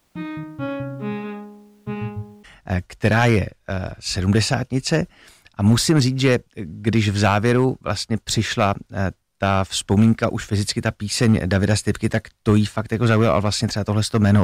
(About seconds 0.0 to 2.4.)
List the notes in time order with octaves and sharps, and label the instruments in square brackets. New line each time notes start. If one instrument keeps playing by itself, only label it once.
[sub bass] F3 [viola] D#4
[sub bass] D#3
[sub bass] C3 [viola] C#4
[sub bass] C3
[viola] G#3
[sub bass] C3 [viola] G#3
[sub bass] A#2
G#2